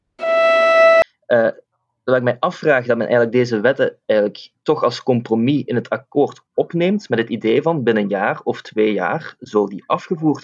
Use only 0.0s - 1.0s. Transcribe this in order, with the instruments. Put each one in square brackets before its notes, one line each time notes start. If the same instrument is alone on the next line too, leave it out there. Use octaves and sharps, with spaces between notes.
[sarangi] E5